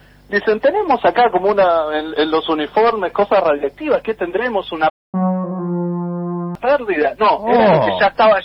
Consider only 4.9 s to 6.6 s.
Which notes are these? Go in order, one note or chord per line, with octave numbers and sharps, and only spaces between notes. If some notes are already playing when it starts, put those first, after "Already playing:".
F#3
F3
F#3
F3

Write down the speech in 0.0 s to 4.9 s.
Dicen, tenemos acá como una, en, en los uniformes, cosas radiactivas, ¿qué tendremos? ¿Una